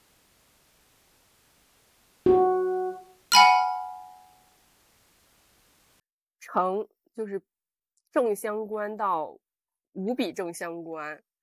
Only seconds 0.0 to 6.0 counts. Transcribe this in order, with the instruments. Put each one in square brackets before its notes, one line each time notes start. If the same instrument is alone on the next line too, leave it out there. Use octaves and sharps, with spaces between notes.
[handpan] F#4
[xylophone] F#5 G#5 B5 F6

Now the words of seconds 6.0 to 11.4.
成就是正相关到无比正相关，